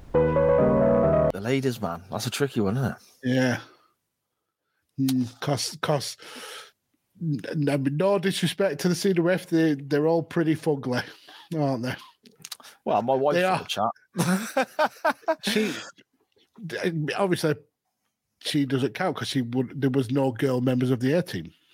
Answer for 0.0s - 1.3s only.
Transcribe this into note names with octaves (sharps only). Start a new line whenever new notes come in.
D#2 B4
C#5
C#5
C#3 G3 A#3 D#5
E5
D#2 E5
D#5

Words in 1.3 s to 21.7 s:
The ladies, man. That's a tricky one, isn't it? Yeah. Because, because, no disrespect to the CWF, they they're all pretty fugly, aren't they? Well, my wife's They in are. the chat. She obviously she doesn't count because she would. There was no girl members of the A team.